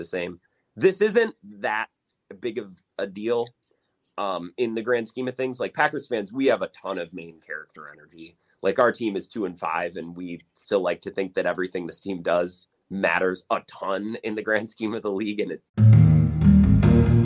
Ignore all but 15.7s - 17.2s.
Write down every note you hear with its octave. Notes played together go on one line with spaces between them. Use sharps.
A2
D#2
D#2 G3
G#1
D#1 A#2
A#2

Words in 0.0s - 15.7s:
the same. This isn't that big of a deal um, in the grand scheme of things. Like Packers fans, we have a ton of main character energy. Like our team is two and five, and we still like to think that everything this team does matters a ton in the grand scheme of the league, and it